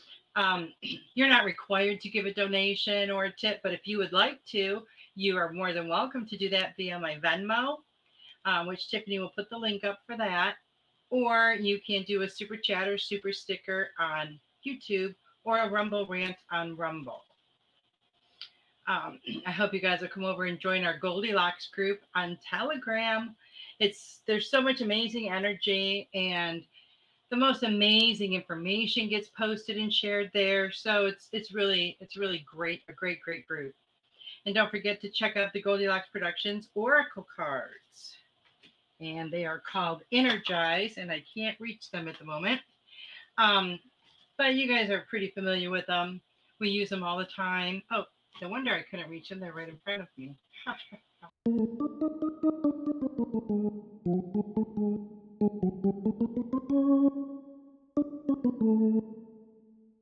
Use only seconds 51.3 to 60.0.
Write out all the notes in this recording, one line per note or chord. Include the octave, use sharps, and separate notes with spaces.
A#3
A3
D4
D#4
D#4
D#4
D4
D4
C4
A#3
A3
G#3
F3
F#3
G#3
A3
G#3
G#3
F#3
G3
A3
A#3
B3
C4
C#4
D4
C#4
B3
A3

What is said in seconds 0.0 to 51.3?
um, you're not required to give a donation or a tip, but if you would like to, you are more than welcome to do that via my Venmo, um, which Tiffany will put the link up for that. Or you can do a super chat or super sticker on YouTube or a Rumble rant on Rumble. Um, I hope you guys will come over and join our Goldylocks group on Telegram it's there's so much amazing energy and the most amazing information gets posted and shared there. So it's it's really it's really great, a great, great group. And don't forget to check out the Goldylocks Productions Oracle cards. And they are called Energize, and I can't reach them at the moment. Um, but you guys are pretty familiar with them. We use them all the time. Oh, no wonder I couldn't reach them. They're right in front of me.